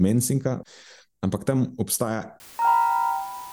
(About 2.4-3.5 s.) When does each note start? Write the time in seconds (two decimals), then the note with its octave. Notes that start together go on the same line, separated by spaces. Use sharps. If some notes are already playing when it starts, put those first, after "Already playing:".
2.59 A#5
2.62 F6
2.65 G5
2.67 B5